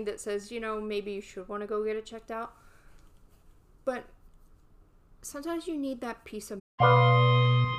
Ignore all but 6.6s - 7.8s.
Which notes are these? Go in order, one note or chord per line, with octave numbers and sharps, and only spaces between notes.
B2 B4 D5 F5 C6 D#6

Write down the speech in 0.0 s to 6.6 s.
that says, you know, maybe you should want to go get it checked out. But sometimes you need that peace of